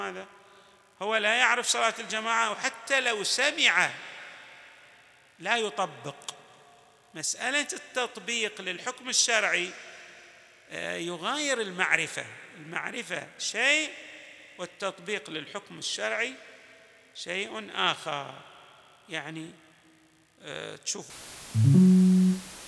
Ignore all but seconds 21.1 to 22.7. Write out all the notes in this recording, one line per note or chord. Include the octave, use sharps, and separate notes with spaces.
A2
C#3
F#3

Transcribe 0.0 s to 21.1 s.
ماذا؟ هو لا يعرف صلاة الجماعة وحتى لو سمع لا يطبق. مسألة التطبيق للحكم الشرعي آه، يغاير المعرفة. المعرفة شيء والتطبيق للحكم الشرعي شيء آخر. يعني آه، تشوف